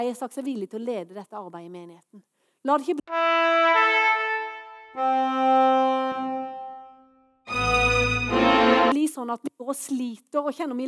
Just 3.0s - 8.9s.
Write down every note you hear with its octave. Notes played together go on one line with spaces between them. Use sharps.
E4
A4
C4
A1 B3 D#6
A#3 C4 C#4 E4 F4 A4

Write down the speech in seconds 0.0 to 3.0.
har sagt seg villige til å lede dette arbeidet i menigheten. La det ikke